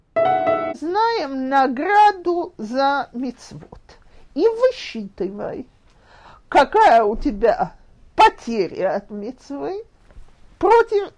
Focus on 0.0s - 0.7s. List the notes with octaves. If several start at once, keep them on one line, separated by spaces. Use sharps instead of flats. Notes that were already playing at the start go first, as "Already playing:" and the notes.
E5
F#5
E5